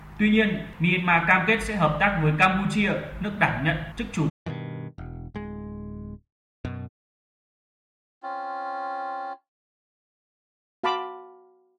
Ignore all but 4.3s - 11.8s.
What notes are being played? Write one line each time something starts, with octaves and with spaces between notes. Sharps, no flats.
G2 B2 D#3 E3
E1
D1 G#3
F#2 B2
C4 C#4 F4
F#4 F5 A5 B5 C6 D6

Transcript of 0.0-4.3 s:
Tuy nhiên, Myanmar cam kết sẽ hợp tác với Campuchia, nước đảm nhận chức chủ